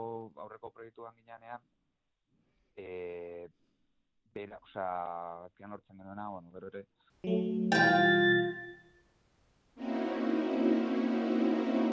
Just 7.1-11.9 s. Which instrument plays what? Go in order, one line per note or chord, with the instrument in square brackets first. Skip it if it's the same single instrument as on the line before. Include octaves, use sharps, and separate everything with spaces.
[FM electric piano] F#3 A3
[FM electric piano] B2 E3 G3 [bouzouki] F4 G5 [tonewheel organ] A6
[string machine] A#3 C4 C#4 D#4 E4 F#4